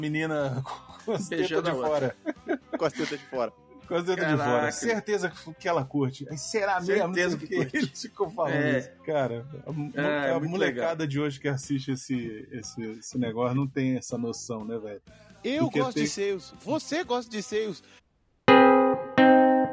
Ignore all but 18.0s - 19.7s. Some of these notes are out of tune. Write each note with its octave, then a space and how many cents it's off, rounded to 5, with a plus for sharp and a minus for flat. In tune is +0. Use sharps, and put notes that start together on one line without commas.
C4 +5 G#4 +0 B4 -20
C4 +0 D#4 +0